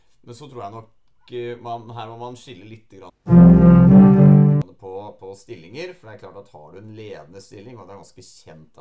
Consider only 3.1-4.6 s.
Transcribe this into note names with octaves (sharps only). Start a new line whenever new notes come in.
C2 C3 F3
F3
D3 G3
D3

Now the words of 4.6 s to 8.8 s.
på, på, stillinger. For det er klart at har du en ledende stilling, og det er ganske kjent